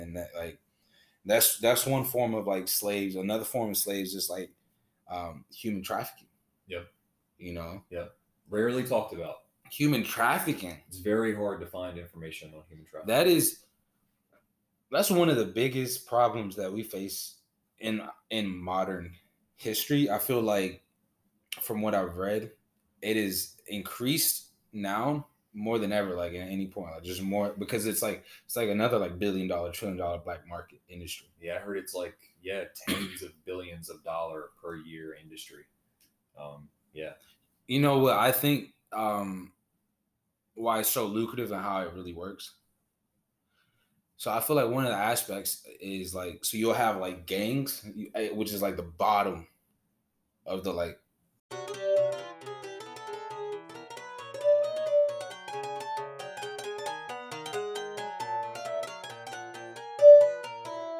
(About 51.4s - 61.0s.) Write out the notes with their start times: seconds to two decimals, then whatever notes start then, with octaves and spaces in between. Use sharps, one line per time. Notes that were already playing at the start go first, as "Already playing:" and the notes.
51.51 C3 F#4
51.68 G#4
51.74 G3 G4
51.96 C3 F#4
52.12 F4
52.18 E3
52.41 C3 G#4
52.62 E3 G4
52.80 A4
52.86 B3
52.96 A4
53.07 G#3
53.13 A4
53.30 C#3 G#4
53.52 E3
53.69 A4
53.74 B3 A#4
53.90 A#4
53.97 F#3 B4
54.18 A#2 C#5
54.34 C#5
54.41 B3 D5
54.63 A#2 D#5
54.76 C#5
54.86 F#3 D5
55.09 A#2 C#5
55.21 F#5
55.30 F#3 G5
55.48 G#5
55.53 C#3
55.63 G#5
55.76 A3 A5
55.97 C#3
56.19 F#3 G5
56.37 G#5
56.42 C#3 G5
56.58 G5
56.64 G#3 G#5
56.78 A5
56.86 D#3 G#5
57.09 B3 F#5
57.32 D#3 F5
57.46 G5
57.53 G#3 F#5
57.75 D#3 G5
57.97 F#3 G#5
58.20 A#2 A5
58.43 A3
58.55 F5
58.65 A#2 E5
58.83 E5
58.87 F#3 F5
59.04 G#5
59.10 A#2 G5
59.27 G5
59.32 F3 F#5
59.54 A#2 G5
59.76 A#3 G#5
59.99 A#2 D5
60.21 F3 B4
60.43 A#2 A#4
60.65 F#3 E4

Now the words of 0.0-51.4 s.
And that like that's that's one form of like slaves. Another form of slaves is like um, human trafficking. Yep. You know, Yeah. Rarely talked about. human trafficking. It's very hard to find information on human trafficking. That is that's one of the biggest problems that we face in in modern history. I feel like from what I've read, it is increased now more than ever, like at any point. Like just more because it's like it's like another like billion dollar, trillion dollar black market industry. yeah, I heard it's like yeah, tens of billions of dollar per year industry. Um, yeah, You know what I think um why it's so lucrative and how it really works. So I feel like one of the aspects is like so you'll have like gangs, eh, which is like the bottom of the like